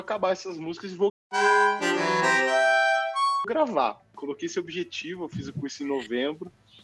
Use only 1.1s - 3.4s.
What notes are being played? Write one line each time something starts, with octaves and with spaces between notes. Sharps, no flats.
G#3 G5 B5
F3 D4 G4
E3 F#3
C4 G4 A#5
E5 G5
C#6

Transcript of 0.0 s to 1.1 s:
acabar essas músicas e vou